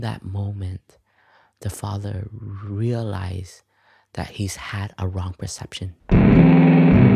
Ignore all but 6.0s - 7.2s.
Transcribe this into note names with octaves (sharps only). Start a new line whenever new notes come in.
F1 A#1 E2 G2
E3 F#3 C4
C2 G2 B2